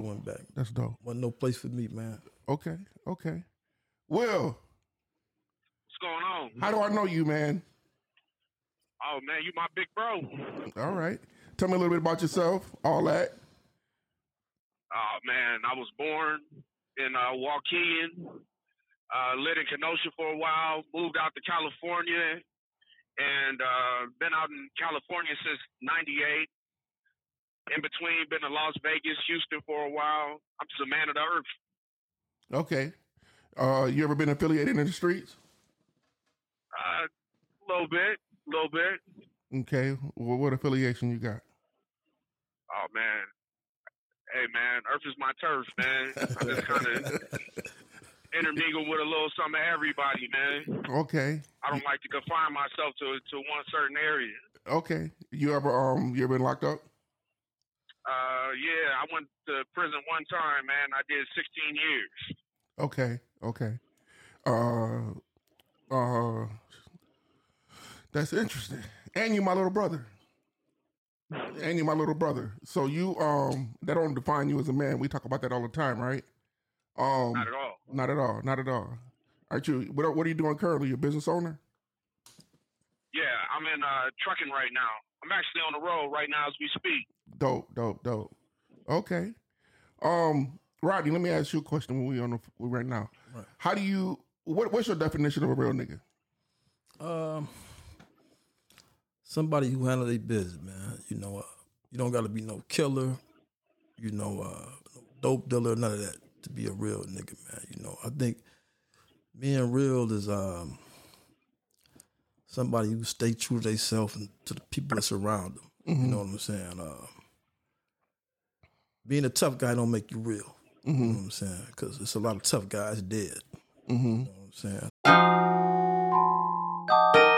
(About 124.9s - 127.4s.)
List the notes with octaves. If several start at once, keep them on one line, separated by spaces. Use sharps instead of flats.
F3 D#4 F#4 F5 G#5
A5 B5 C6
D#5 F#5 A5 D6 D#6 G6
D#3 A#4 A#6 D#7 G7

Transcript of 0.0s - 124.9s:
went back. That's dope. Wasn't no place for me, man. Okay. Okay. Will, What's going on? how do I know you, man? Oh man, you my big bro. All right. Tell me a little bit about yourself. All that. Oh man, I was born in uh, Waukegan, uh, lived in Kenosha for a while, moved out to California, and uh, been out in California since '98. In between, been to Las Vegas, Houston for a while. I'm just a man of the earth. Okay. Uh, you ever been affiliated in the streets? A uh, little bit, a little bit. Okay. Well, what affiliation you got? Oh man. Hey man, Earth is my turf, man. I just kind of intermingle with a little some of everybody, man. Okay. I don't like to confine myself to to one certain area. Okay. You ever um you ever been locked up? Uh, yeah, I went to prison one time, man. I did 16 years. Okay. Okay. Uh uh that's interesting. And you my little brother. And you my little brother. So you um that don't define you as a man. We talk about that all the time, right? Um Not at all. Not at all. Not at all. Aren't you what are, what are you doing currently? You're a business owner? Yeah, I'm in uh, trucking right now. I'm actually on the road right now as we speak. Dope, dope, dope. Okay. Um, Rodney, let me ask you a question when we on the we right now. How do you what what's your definition of a real nigga? Um, somebody who handle their business, man. You know, uh, you don't got to be no killer, you know, uh, no dope dealer, none of that to be a real nigga, man. You know, I think being real is um somebody who stay true to themselves and to the people that surround them. You know what I'm saying? Uh, being a tough guy don't make you real. You know what I'm saying? Because it's a lot of tough guys dead. You know what I'm saying?